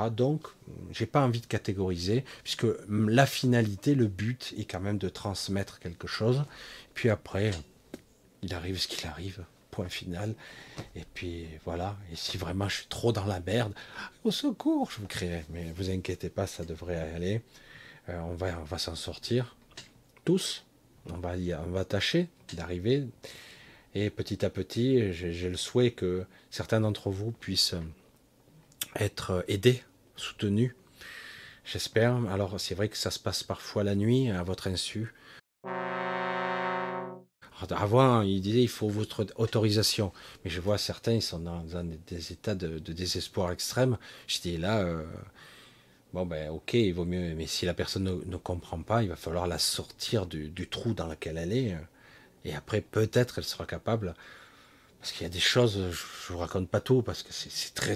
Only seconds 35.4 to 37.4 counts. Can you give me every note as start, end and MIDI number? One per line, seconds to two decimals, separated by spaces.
35.64 37.19 48
35.64 37.19 54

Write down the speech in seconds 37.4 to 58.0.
Avant, il disait il faut votre autorisation. Mais je vois certains, ils sont dans, des états de, désespoir extrême. Je dis là, euh, bon ben ok, il vaut mieux. Mais si la personne ne, comprend pas, il va falloir la sortir du, trou dans lequel elle est. Euh, et après, peut-être, elle sera capable. Parce qu'il y a des choses, je vous raconte pas tout, parce que c'est très